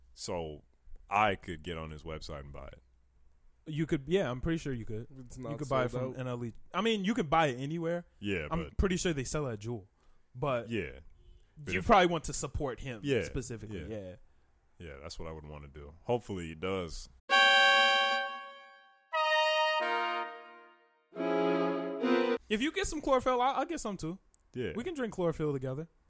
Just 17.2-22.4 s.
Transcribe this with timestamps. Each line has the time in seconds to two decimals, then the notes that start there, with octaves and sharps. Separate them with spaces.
17.30 C#5 G5
19.14 D#5 A#5
19.81 A#3 D#4 F4 A#4
21.16 F3 C#4 E4 G#4
22.03 B3 C4 F4 A#4 B4